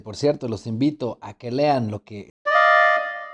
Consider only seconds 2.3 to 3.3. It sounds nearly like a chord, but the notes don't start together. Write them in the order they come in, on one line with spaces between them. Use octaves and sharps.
D5 D#5 F5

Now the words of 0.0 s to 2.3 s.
por cierto los invito a que lean lo que